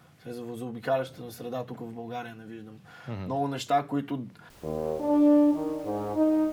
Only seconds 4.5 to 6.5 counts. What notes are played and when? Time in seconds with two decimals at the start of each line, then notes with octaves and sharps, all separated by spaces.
4.64 D#2
5.01 D4
5.54 D#3
5.85 G#2
6.16 D#4